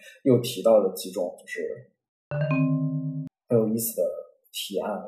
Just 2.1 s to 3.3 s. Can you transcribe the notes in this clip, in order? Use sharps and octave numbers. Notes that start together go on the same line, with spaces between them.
D3
D#3
C4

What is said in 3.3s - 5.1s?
很有意思的提案，